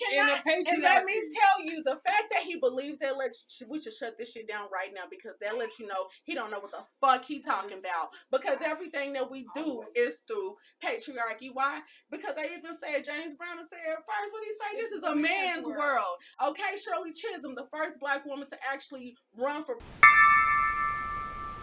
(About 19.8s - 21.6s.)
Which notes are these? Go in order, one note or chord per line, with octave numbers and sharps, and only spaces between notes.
D6 E6 A6 C7 C#7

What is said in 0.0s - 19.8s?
cannot. And let me tell you, the fact that he believes that let we should shut this shit down right now because that lets you know he don't know what the fuck he talking about. Because everything that we do is through patriarchy. Why? Because they even said James Brown said first what he say? This is a man's world. Okay, Shirley Chisholm, the first black woman to actually run for